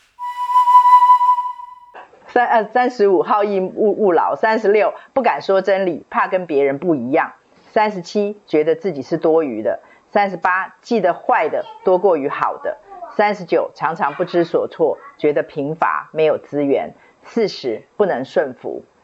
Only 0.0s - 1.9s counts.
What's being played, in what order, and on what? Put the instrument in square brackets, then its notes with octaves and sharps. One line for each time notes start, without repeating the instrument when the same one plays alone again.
[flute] B5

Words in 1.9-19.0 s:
三呃三十五好逸恶恶劳，三十六不敢说真理，怕跟别人不一样。三十七觉得自己是多余的。三十八记得坏的多过于好的。三十九常常不知所措，觉得贫乏没有资源。四十不能顺服。